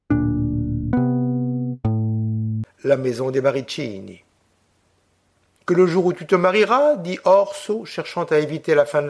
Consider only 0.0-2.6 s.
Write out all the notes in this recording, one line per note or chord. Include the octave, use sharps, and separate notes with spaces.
D1 A#2 D4
C3 B3
A2